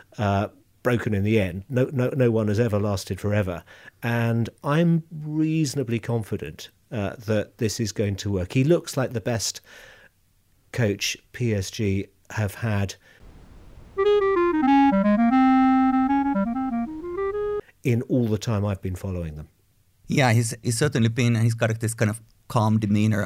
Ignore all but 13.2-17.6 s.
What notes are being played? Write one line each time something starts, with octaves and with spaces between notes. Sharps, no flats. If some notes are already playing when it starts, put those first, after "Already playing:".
G4
G#4
G4
F4
D#4
C4
C#4
G3
G#3
A#3
C4
C4
C#4
C#4
G3
A#3
C4
A#3
D#4
F4
G4
G#4